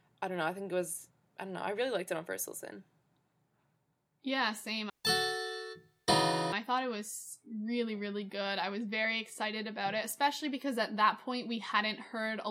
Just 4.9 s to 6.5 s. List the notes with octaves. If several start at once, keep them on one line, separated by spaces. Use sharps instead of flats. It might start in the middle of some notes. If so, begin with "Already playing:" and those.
F#4 A4 A5
C#3 E3 D#4 F4 F#4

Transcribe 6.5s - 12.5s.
I thought it was really, really good. I was very excited about it, especially because at that point we hadn't heard a